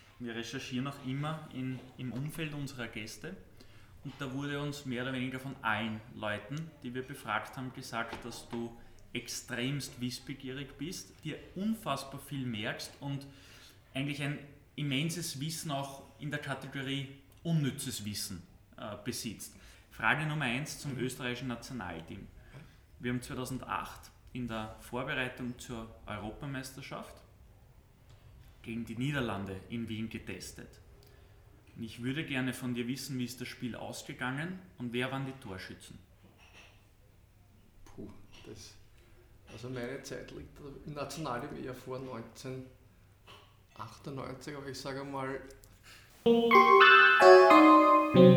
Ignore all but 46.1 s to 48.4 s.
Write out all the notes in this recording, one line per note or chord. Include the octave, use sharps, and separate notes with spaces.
A#3
G4 C6 C#6
D#6 E6 F#6 G6 A6
F#4 C#5 E5 G#5
D#4 D5 C6 D#6
C3 F#3 C4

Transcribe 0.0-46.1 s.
wir recherchieren auch immer in, im Umfeld unserer Gäste. Und da wurde uns mehr oder weniger von allen Leuten, die wir befragt haben, gesagt, dass du extremst wissbegierig bist, dir unfassbar viel merkst und eigentlich ein immenses Wissen auch in der Kategorie unnützes Wissen äh, besitzt. Frage Nummer 1 zum österreichischen Nationalteam. Wir haben 2008 in der Vorbereitung zur Europameisterschaft gegen die Niederlande in Wien getestet. Und ich würde gerne von dir wissen, wie ist das Spiel ausgegangen und wer waren die Torschützen? Puh, das. Also meine Zeit liegt im Nationalteam eher vor 1998, aber ich sage mal,